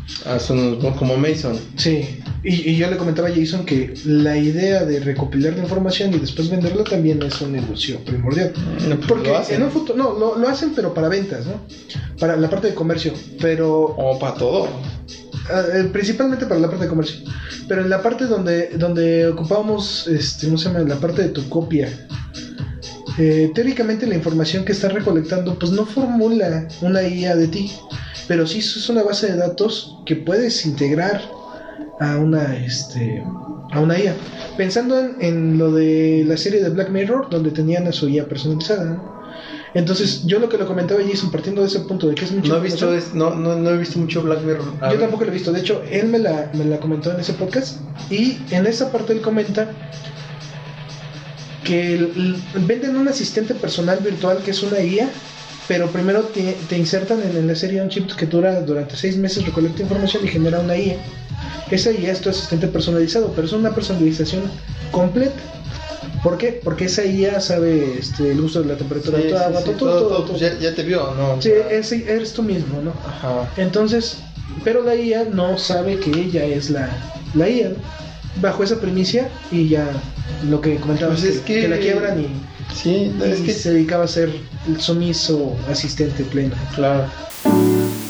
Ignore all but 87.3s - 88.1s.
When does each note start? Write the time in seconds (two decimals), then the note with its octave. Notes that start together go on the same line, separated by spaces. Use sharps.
87.45 D4
87.48 A2
87.50 F#3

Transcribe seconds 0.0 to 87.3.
Ah, son como Mason. Sí, y, y yo le comentaba a Jason que la idea de recopilar la información y después venderla también es un negocio primordial. No, pues Porque lo hacen. en un futuro, no, lo, lo hacen pero para ventas, ¿no? Para la parte de comercio, pero O para todo. Ah, eh, principalmente para la parte de comercio. Pero en la parte donde, donde ocupábamos, este, ¿cómo se llama? La parte de tu copia. Eh, teóricamente la información que estás recolectando pues no formula una IA de ti, pero sí es una base de datos que puedes integrar a una este a una IA. Pensando en, en lo de la serie de Black Mirror, donde tenían a su IA personalizada. ¿no? Entonces, yo lo que lo comentaba Jason, partiendo de ese punto de que es mucha No he visto, es- no, no, no he visto mucho Black Mirror. A yo ver. tampoco lo he visto. De hecho, él me la, me la comentó en ese podcast. Y en esa parte él comenta que el- el- venden un asistente personal virtual que es una IA. Pero primero te, te insertan en la serie un chip que dura durante seis meses, recolecta información y genera una IA. Esa IA es tu asistente personalizado, pero es una personalización completa. ¿Por qué? Porque esa IA sabe este, el uso de la temperatura Sí, de tu sí, agua, sí, todo, todo, todo, todo, todo. pues ya, ya te vio, ¿no? Sí, es- eres tú mismo, ¿no? Ajá. Entonces, pero la IA no sabe que ella es la, la IA, bajo esa primicia y ya lo que comentabas Pues es que, que- que la quiebran y, Sí, y es que se dedicaba a ser el sumiso asistente pleno. Claro.